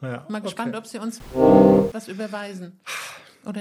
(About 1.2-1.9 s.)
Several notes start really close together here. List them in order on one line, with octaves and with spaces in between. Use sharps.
C3 D#3 G2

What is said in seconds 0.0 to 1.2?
Also, ja. Mal gespannt, okay. ob sie uns